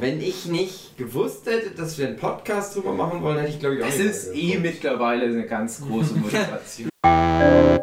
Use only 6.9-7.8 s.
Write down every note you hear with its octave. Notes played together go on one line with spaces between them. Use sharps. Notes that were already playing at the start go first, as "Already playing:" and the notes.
E2 E5 G5 D6
C3 D4 C5 D5